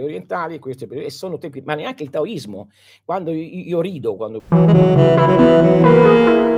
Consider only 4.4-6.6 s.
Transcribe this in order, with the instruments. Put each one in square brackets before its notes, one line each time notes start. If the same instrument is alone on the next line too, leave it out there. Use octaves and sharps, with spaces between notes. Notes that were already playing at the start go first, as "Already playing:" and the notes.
[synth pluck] E3 [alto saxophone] F#3
[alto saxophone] G#3
[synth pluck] C#3 [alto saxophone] F#3
[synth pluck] C#3 [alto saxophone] E3
[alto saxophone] E3 [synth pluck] E4
[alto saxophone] F#3
[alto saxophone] E3 [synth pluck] B3
[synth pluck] E3 [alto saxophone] F#3
[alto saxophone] A#3 [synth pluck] B4
[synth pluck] G#4
E4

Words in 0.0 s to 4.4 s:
gli orientali, questi per e sono tempi, ma neanche il taoismo. Quando io, rido quando